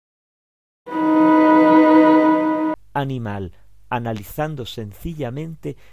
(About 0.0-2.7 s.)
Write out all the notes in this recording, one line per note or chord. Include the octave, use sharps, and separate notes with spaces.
D#4 B4